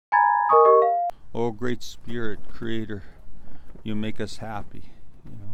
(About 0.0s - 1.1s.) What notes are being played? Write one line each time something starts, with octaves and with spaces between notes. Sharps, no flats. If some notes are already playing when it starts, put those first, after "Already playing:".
G#5 A#5 B5 G#6 A6
A#4 D#5 G#5 C#6 D#6
G4 A#4 D#5 C#6
F5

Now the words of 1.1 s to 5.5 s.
Oh great spirit creator you make us happy